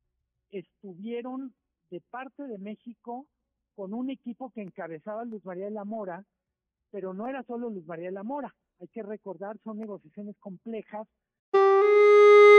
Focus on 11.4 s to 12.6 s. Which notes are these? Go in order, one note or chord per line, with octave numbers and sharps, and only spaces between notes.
G4
G#4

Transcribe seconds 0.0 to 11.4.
estuvieron de parte de México con un equipo que encabezaba Luz María de la Mora, pero no era solo Luz María de la Mora. Hay que recordar, son negociaciones complejas